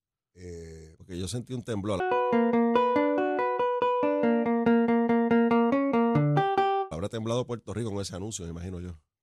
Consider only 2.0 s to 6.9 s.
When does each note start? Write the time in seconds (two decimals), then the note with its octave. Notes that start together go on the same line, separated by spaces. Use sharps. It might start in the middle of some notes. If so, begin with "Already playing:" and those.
Already playing: F#4
2.11 B4
2.33 A#3
2.53 A#3
2.76 B4
2.96 D4
3.18 F#4
3.39 B4
3.59 B4
3.82 B4
4.03 D4
4.23 A#3
4.46 A#3
4.66 A#3
4.88 A#3
5.09 A#3
5.31 A#3
5.51 A#3
5.72 C#4
5.93 A#3
6.15 D3
6.37 G4
6.58 G4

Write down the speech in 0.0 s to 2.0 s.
eh, Porque yo sentí un temblor.